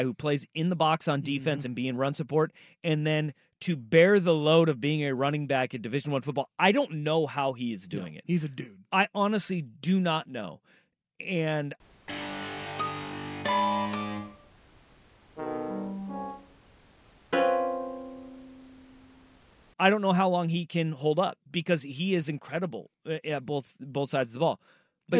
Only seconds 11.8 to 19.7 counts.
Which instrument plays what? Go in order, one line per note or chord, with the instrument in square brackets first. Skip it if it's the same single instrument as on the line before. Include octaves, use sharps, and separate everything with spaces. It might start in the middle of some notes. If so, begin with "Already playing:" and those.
[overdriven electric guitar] G2 D3
[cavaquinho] D#6
[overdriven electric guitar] G#2 [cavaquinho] D5 B5
[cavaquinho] D6
[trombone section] B2 D#3 A4
[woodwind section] G3
[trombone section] C2 C#4
[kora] C4 C#4 F4 B4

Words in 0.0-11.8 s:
who plays in the box on Mm-hmm. defense and be in run support, and then to bear the load of being a running back in Division One football. I don't know how he is doing it. He's a dude. I honestly do not know. And